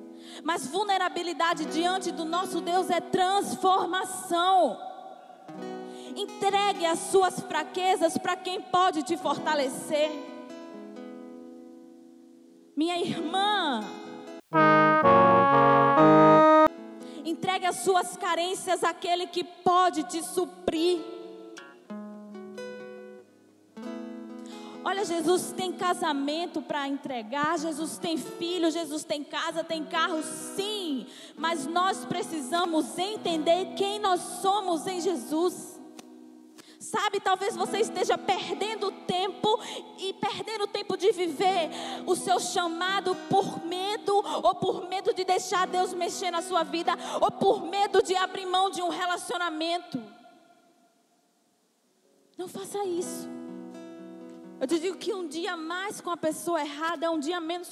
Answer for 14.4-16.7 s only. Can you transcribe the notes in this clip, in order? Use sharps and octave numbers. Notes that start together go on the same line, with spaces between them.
D#3 G#3 D#4
A#2 F#3 A#3 C#4
C#3 A#3
D#3 G#3 D#4